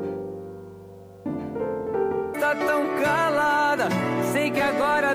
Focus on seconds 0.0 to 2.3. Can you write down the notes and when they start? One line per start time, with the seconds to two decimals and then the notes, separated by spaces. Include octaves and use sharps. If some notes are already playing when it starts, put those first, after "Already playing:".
Already playing: G1 G2 F3 G4 A#4
1.26 F1 F2 D3 F3 D4
1.55 A#4
1.59 A4 C5
1.87 A4
1.94 G4 A#4
2.11 G4 A#4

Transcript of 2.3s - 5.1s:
tá tão calada. Sei que agora